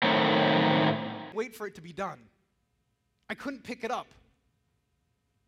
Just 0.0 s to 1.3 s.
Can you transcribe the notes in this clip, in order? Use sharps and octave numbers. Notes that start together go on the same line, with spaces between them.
A2 D#3 F#3 A3 C4